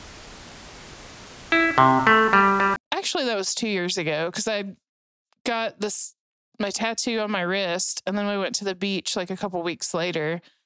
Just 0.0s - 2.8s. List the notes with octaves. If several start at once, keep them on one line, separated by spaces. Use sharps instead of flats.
E4
C3
A3
G3
G3